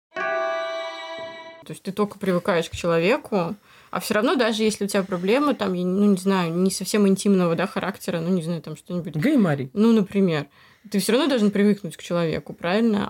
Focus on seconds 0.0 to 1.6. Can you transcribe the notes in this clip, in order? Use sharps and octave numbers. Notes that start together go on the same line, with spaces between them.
E4 F#4 G4 E5 G#6 B6